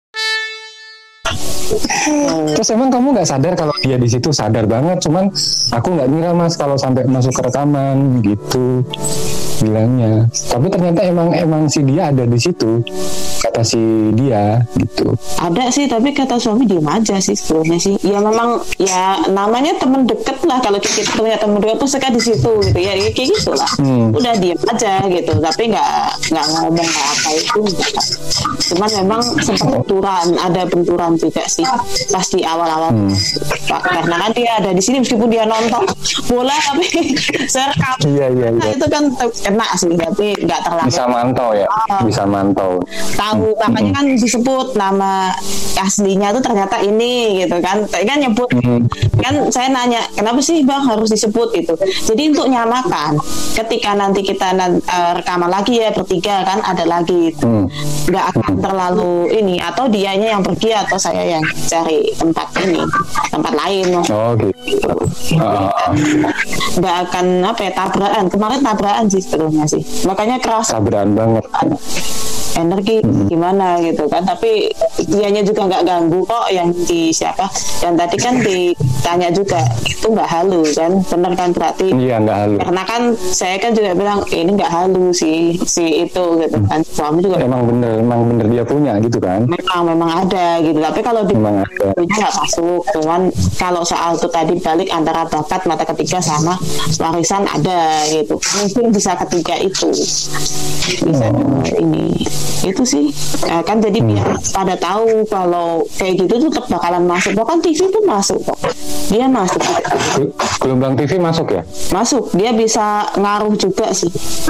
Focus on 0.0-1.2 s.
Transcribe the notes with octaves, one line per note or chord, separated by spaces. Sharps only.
A4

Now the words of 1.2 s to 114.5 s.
Terus emang kamu nggak sadar kalau dia di situ sadar banget, cuman aku nggak ngira mas kalau sampai masuk ke rekaman gitu bilangnya. Tapi ternyata emang emang si dia ada di situ kata si dia gitu. Ada sih, tapi kata suami diem aja sih sebelumnya sih. Ya memang ya namanya temen deket lah kalau kita punya temen deket tuh suka di situ gitu ya, ya kayak gitu lah. Hmm. Udah diem aja gitu, tapi nggak nggak ngomong nggak apa itu. Cuman memang sempat benturan, ada benturan juga sih pas di awal-awal. Pak, Karena kan dia ada di sini meskipun dia nonton bola tapi saya rekam. Iya iya Nah, iya. itu kan kena sih, tapi nggak terlalu Bisa mantau ya, bisa mantau. tahu makanya kan disebut nama aslinya tuh ternyata ini gitu kan Tadi kan nyebut Hmm. kan saya nanya kenapa sih bang harus disebut itu jadi untuk nyamakan ketika nanti kita eh, rekaman lagi ya bertiga kan ada lagi itu Hmm. nggak akan terlalu ini atau dianya yang pergi atau saya yang cari tempat ini tempat lain Oh gitu. Ah, ah, ah. nggak akan apa ya tabrakan kemarin tabrakan sih sebetulnya sih makanya kerasa Sabaran banget. Energi gimana gitu kan. Tapi dianya juga nggak ganggu kok yang di siapa? Yang tadi kan ditanya juga itu nggak halu kan? Bener kan berarti? Iya nggak halus. karena kan saya kan juga bilang ini nggak halu sih si itu gitu kan. Suami juga Emang bener, emang bener dia punya gitu kan? memang memang ada gitu. Tapi kalau di Memang ada. punya nggak masuk. Cuman kalau soal itu tadi balik antara bakat mata ketiga sama warisan ada gitu. Mungkin bisa ketiga itu. Bisa ini itu sih. Eh, kan jadi biar pada tahu kalau kayak gitu tuh tetap bakalan masuk. Bahkan TV pun masuk kok. Dia masuk. Gel- Gelombang TV masuk ya? masuk. Dia bisa ngaruh juga sih.